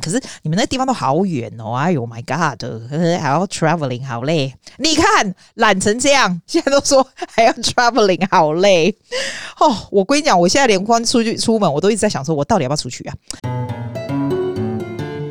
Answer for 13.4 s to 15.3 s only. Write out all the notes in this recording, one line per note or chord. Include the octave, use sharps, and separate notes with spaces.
B2
A#2
E5
C#3
F#4
A2
F4
D3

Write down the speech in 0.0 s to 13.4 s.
可是你们那地方都好远哦！哎呦，My God，还要 traveling，好累。你看懒成这样，现在都说还要 traveling，好累 哦。我跟你讲，我现在连光出去出门，我都一直在想，说我到底要不要出去啊？